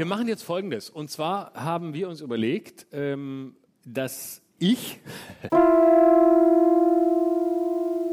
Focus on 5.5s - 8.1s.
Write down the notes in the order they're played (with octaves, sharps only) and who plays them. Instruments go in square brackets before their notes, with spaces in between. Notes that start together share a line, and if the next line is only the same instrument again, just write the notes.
[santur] E4 F4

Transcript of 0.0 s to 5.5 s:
Wir machen jetzt Folgendes. Und zwar haben wir uns überlegt, ähm, dass ich